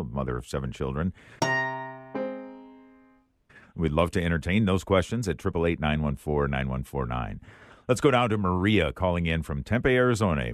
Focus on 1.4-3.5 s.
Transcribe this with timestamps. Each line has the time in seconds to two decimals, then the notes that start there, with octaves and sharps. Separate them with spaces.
1.42 C3 A#5
2.14 G#3 C4